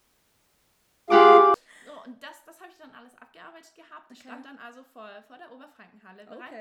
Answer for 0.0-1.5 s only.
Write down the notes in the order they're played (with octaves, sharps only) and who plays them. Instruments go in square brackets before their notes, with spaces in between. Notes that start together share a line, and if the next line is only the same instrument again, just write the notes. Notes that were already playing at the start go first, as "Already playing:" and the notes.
[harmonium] F4 G#4 F5 [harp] G4 F#5 D6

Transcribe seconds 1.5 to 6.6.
So, und das, das habe ich dann alles abgearbeitet gehabt. Ich okay. stand dann also vor, vor der Oberfrankenhalle, bereit, okay.